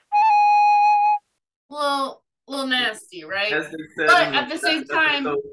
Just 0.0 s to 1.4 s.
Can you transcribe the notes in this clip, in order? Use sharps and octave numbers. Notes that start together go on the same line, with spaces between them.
G#5
A5
G#5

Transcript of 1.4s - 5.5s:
little, little nasty, right? As they said, But at the same time-